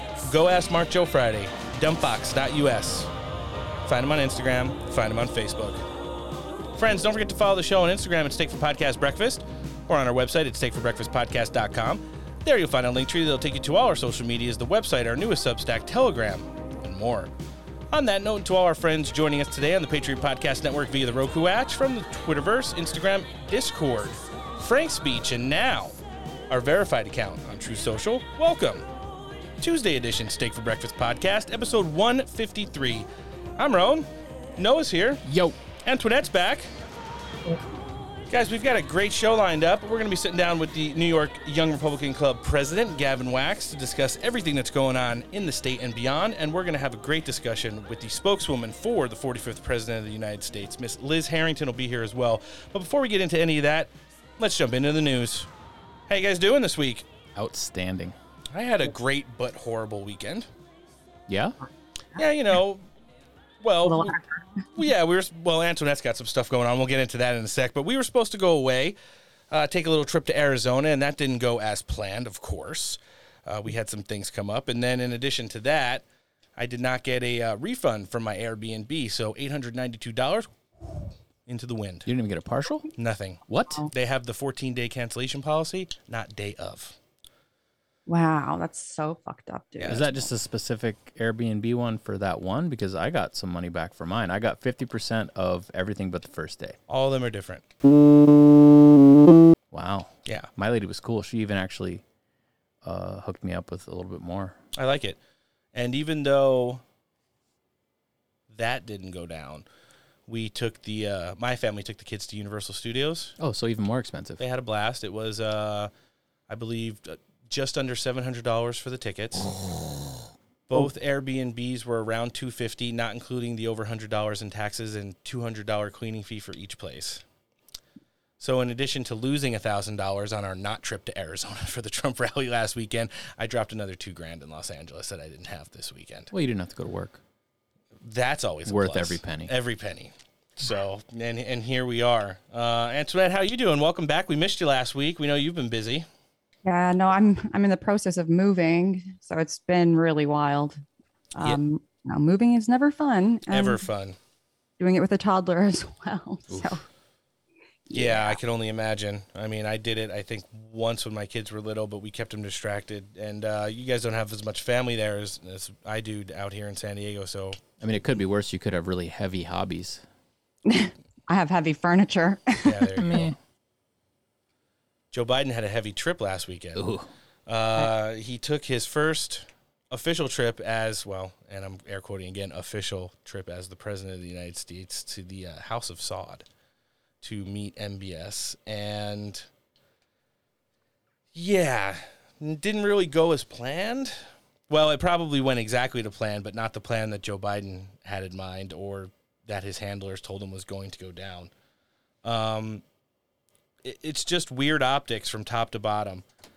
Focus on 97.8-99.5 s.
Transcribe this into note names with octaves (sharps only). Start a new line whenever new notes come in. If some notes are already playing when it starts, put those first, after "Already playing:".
C#3
D3
D3
C#3
D3
F3
E3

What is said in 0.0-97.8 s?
Go ask Mark Joe Friday, dumpbox.us. Find him on Instagram, find him on Facebook. Friends, don't forget to follow the show on Instagram at Steak for Podcast Breakfast or on our website at steakforbreakfastpodcast.com. There you'll find a link tree that'll take you to all our social medias, the website, our newest Substack, Telegram, and more. On that note, and to all our friends joining us today on the Patriot Podcast Network via the Roku app, from the Twitterverse, Instagram, Discord, Frank Speech, and now our verified account on Truth Social, welcome. Tuesday edition Steak for Breakfast podcast, episode 153. I'm Roan. Noah's here. Yo. Antoinette's back. Guys, we've got a great show lined up. We're going to be sitting down with the New York Young Republican Club president, Gavin Wax, to discuss everything that's going on in the state and beyond. And we're going to have a great discussion with the spokeswoman for the 45th president of the United States, Miss Liz Harrington, will be here as well. But before we get into any of that, let's jump into the news. How you guys doing this week? Outstanding. I had a great but horrible weekend. Yeah? Yeah, you know, well, Well, w- yeah, we were. Well, Antoinette's got some stuff going on. We'll get into that in a sec. But we were supposed to go away, uh, take a little trip to Arizona, and that didn't go as planned. Of course, uh, we had some things come up, and then in addition to that, I did not get a uh, refund from my Airbnb, so eight hundred ninety-two dollars into the wind. You didn't even get a partial? Nothing. What? They have the fourteen day cancellation policy, not day of. Wow, that's so fucked up, dude. Is that just a specific Airbnb one for that one? Because I got some money back for mine. I got 50% of everything but the first day. All of them are different.